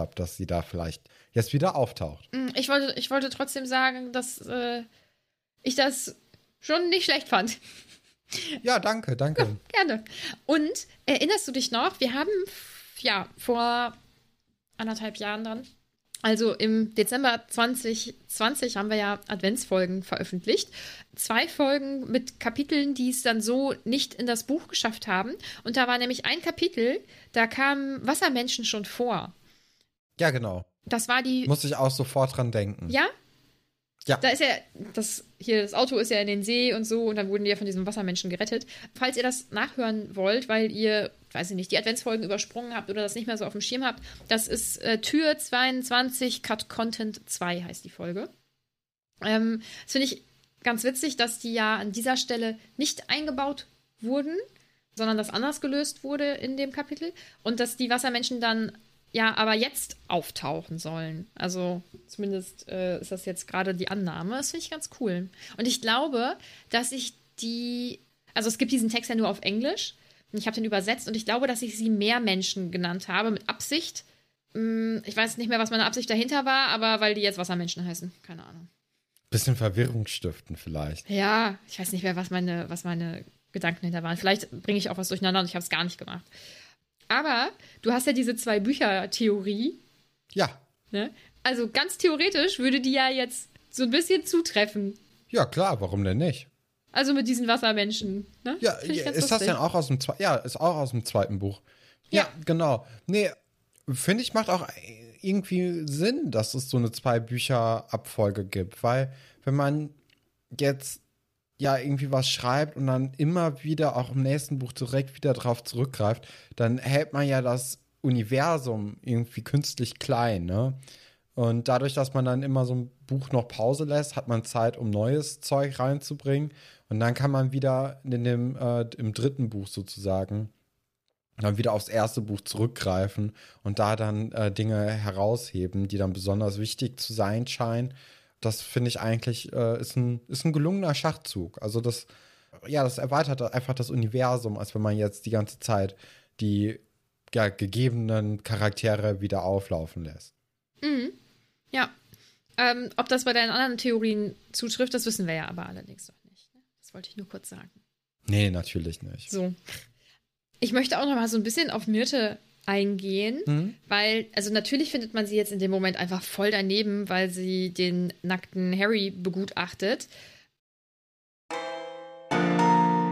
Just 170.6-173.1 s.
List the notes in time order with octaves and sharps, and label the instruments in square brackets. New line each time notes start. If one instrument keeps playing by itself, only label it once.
[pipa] E3 C5
[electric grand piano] D3 F3 A#3 [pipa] G#3 F#5 A5
[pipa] A#4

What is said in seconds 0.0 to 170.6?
habe, dass sie da vielleicht jetzt wieder auftaucht. Ich wollte, ich wollte trotzdem sagen, dass äh, ich das schon nicht schlecht fand. Ja, danke, danke. Gerne. Und erinnerst du dich noch, wir haben ja vor anderthalb Jahren dann, also im Dezember 2020 haben wir ja Adventsfolgen veröffentlicht. Zwei Folgen mit Kapiteln, die es dann so nicht in das Buch geschafft haben. Und da war nämlich ein Kapitel, da kamen Wassermenschen schon vor. Ja, genau. Das war die. Muss ich auch sofort dran denken. Ja? Ja. Da ist ja, das hier, das Auto ist ja in den See und so und dann wurden die ja von diesem Wassermenschen gerettet. Falls ihr das nachhören wollt, weil ihr, weiß ich nicht, die Adventsfolgen übersprungen habt oder das nicht mehr so auf dem Schirm habt, das ist äh, Tür 22, Cut Content 2 heißt die Folge. Ähm, das finde ich ganz witzig, dass die ja an dieser Stelle nicht eingebaut wurden, sondern das anders gelöst wurde in dem Kapitel und dass die Wassermenschen dann ja aber jetzt auftauchen sollen. Also zumindest äh, ist das jetzt gerade die Annahme. Das finde ich ganz cool. Und ich glaube, dass ich die, also es gibt diesen Text ja nur auf Englisch. Und ich habe den übersetzt und ich glaube, dass ich sie mehr Menschen genannt habe mit Absicht. Hm, Ich weiß nicht mehr, was meine Absicht dahinter war, aber weil die jetzt Wassermenschen heißen. Keine Ahnung. Bisschen Verwirrung stiften vielleicht. Ja, ich weiß nicht mehr, was meine, was meine Gedanken hinter waren. Vielleicht bringe ich auch was durcheinander und ich habe es gar nicht gemacht. Aber du hast ja diese zwei Bücher-Theorie. Ja, Ne? Also ganz theoretisch würde die ja jetzt so ein bisschen zutreffen. ja klar, warum denn nicht? Also mit diesen Wassermenschen. Ne? Ja, ist das lustig. denn auch aus dem zweiten? Ja, ist auch aus dem zweiten Buch. Ja, Ja. genau. Nee, finde ich macht auch irgendwie Sinn, dass es so eine zwei Bücher Abfolge gibt, weil wenn man jetzt ja irgendwie was schreibt und dann immer wieder auch im nächsten Buch direkt wieder drauf zurückgreift, dann hält man ja das Universum irgendwie künstlich klein, ne? Und dadurch, dass man dann immer so ein Buch noch Pause lässt, hat man Zeit, um neues Zeug reinzubringen. Und dann kann man wieder in dem, äh, im dritten Buch sozusagen dann wieder aufs erste Buch zurückgreifen und da dann äh, Dinge herausheben, die dann besonders wichtig zu sein scheinen. Das finde ich eigentlich äh, ist ein ist ein gelungener Schachzug. Also das ja, das erweitert einfach das Universum, als wenn man jetzt die ganze Zeit die ja, gegebenen Charaktere wieder auflaufen lässt. Ja. Ähm, ob das bei deinen anderen Theorien zutrifft, das wissen wir ja aber allerdings noch nicht. Ne? Das wollte ich nur kurz sagen. Nee, natürlich nicht. So. Ich möchte auch noch mal so ein bisschen auf Myrte eingehen, Mhm. weil, also natürlich findet man sie jetzt in dem Moment einfach voll daneben, weil sie den nackten Harry begutachtet.